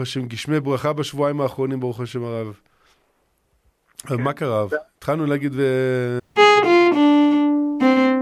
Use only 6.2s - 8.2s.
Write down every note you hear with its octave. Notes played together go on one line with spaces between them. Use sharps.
G#4
F4
D4
C4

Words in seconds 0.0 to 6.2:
השם, גשמי ברכה בשבועיים האחרונים, ברוך השם הרב. אבל מה קרה? התחלנו להגיד ו...